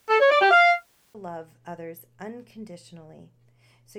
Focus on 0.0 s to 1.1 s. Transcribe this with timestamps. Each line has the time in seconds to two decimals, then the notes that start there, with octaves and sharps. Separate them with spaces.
0.10 A4
0.20 C#5
0.30 D5
0.41 G4
0.51 F5